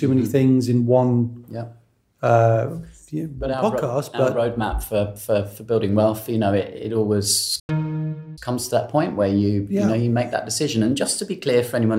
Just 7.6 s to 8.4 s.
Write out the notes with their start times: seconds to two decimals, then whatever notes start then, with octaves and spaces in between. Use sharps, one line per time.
7.69 D#3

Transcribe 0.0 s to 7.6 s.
too many things in one Yeah. uh, But our, ro- podcast. our but roadmap for, for, for building wealth, you know, it, it always